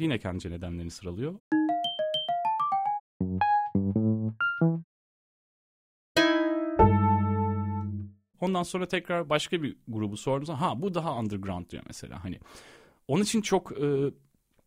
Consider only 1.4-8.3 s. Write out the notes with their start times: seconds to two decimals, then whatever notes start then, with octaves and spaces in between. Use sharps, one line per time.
1.52 D#4
1.69 F5
1.84 G7
1.99 D#5
2.14 G7
2.29 F5
2.45 A5
2.60 D6
2.72 G5
2.86 G#5
3.21 F#2
3.41 G#5
3.75 G2
3.96 A2
4.41 F6
4.61 E3
6.17 D#4 E4 G#5
6.79 G2 G#3 A4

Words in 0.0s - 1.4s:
Yine kendi nedenlerini sıralıyor.